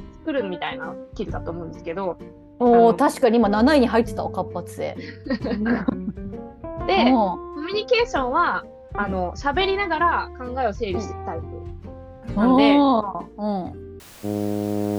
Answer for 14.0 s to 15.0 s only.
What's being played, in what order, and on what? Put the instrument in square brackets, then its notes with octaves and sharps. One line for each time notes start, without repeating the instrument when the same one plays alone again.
[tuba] G#2